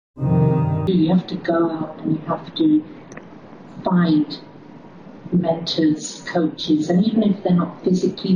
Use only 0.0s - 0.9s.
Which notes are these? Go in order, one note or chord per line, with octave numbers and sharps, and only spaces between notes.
F2 C3 D#3
G2